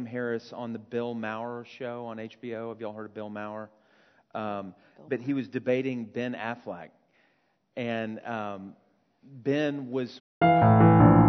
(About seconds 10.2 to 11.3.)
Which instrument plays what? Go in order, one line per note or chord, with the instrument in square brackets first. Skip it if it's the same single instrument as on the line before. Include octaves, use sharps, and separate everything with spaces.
[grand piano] E3 F5
A2
E3
A#1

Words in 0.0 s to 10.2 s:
Harris on the Bill Maher show on HBO. Have y'all heard of Bill Maher? Um, but he was debating Ben Affleck, and um, Ben was